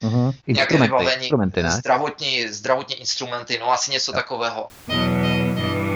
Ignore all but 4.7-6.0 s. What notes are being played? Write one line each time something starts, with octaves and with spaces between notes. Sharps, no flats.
E2 B2 F#3 D#5
D#5
G2 E3 D#5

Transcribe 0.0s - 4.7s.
Uh-huh. Nějaké vybavení, zdravotní, zdravotní instrumenty, no asi něco takového.